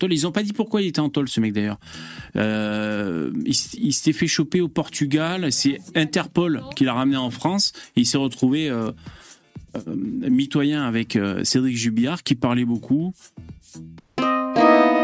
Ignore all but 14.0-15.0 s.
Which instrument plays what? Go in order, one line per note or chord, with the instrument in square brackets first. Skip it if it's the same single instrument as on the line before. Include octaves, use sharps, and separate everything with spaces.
[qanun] C4 D#5
[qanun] A#3 D#4 E4 [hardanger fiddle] B3 D#5